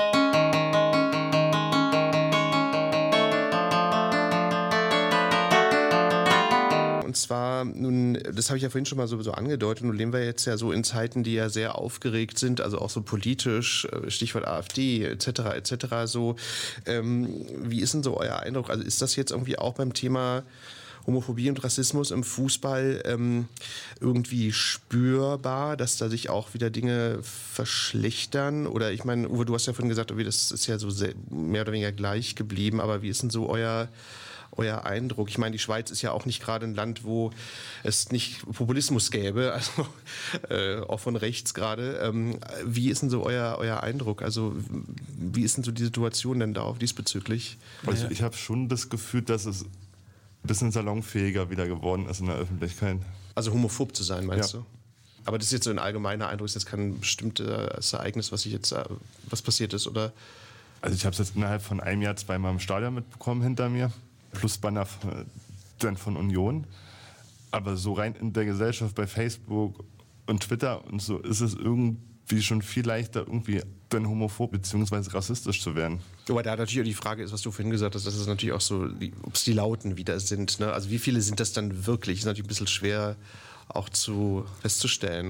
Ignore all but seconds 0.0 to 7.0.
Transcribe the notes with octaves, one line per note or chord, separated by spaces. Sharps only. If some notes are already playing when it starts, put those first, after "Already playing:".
Already playing: G#3 D#5
C#4
D#3
D#3
G#3
C#4
D#3
D#3
G#3
C#4
D#3
D#3
G#3 C#5
C#4
D#3
D#3
A3 C#5
D4
F3
F3
A3
D4
F3
F3
A3 D5
D4 C#5
F3 B4
F3 A#4
A3 F#4
D4
F3
F3
G3 F4 F#4
B3
D#3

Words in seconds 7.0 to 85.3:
Und zwar, nun, das habe ich ja vorhin schon mal so, so angedeutet. Nun leben wir jetzt ja so in Zeiten, die ja sehr aufgeregt sind, also auch so politisch, äh, Stichwort AfD etc. etc. So, ähm, wie ist denn so euer Eindruck? Also ist das jetzt irgendwie auch beim Thema Homophobie und Rassismus im Fußball ähm, irgendwie spürbar, dass da sich auch wieder Dinge verschlechtern? Oder ich meine, Uwe, du hast ja vorhin gesagt, das ist ja so mehr oder weniger gleich geblieben, aber wie ist denn so euer euer Eindruck? Ich meine, die Schweiz ist ja auch nicht gerade ein Land, wo es nicht Populismus gäbe, also äh, auch von rechts gerade. Ähm, wie ist denn so euer, euer Eindruck? Also wie ist denn so die Situation denn da auch diesbezüglich? Also ich habe schon das Gefühl, dass es bisschen salonfähiger wieder geworden ist in der Öffentlichkeit. Also homophob zu sein, meinst Ja. du? Aber das ist jetzt so ein allgemeiner Eindruck, ist jetzt kein bestimmtes Ereignis, was ich jetzt, äh, was passiert ist, oder? Also ich habe es jetzt innerhalb von einem Jahr zweimal im Stadion mitbekommen hinter mir, plus Banner äh, dann von Union. Aber so rein in der Gesellschaft bei Facebook und Twitter und so ist es irgendwie schon viel leichter, irgendwie dann homophob bzw. rassistisch zu werden. Wobei da natürlich auch die Frage ist, was du vorhin gesagt hast, dass es natürlich auch so, ob es die Lauten wieder sind. Ne? Also wie viele sind das dann wirklich? Ist natürlich ein bisschen schwer auch zu festzustellen.